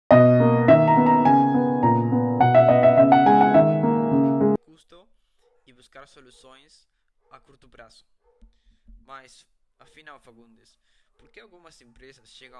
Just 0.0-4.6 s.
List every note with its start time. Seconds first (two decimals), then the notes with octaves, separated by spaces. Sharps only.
0.11 B2 D#5
0.40 A#3
0.68 D#3 E5
0.88 A#5
0.97 B3
1.06 A#5
1.25 C#3 G#5
1.54 B3
1.83 A#2 A#5
2.12 B3
2.40 B2 F#5
2.55 E5
2.69 B3 D#5
2.83 E5
2.97 C#3 E5
3.12 F#5
3.26 G#3 G#5
3.41 F#5
3.54 D#3 E5
3.83 A#3
4.11 C#3
4.41 G#3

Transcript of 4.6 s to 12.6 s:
custo e buscar soluções a curto prazo. Mas, afinal, Fagundes, por que algumas empresas chegam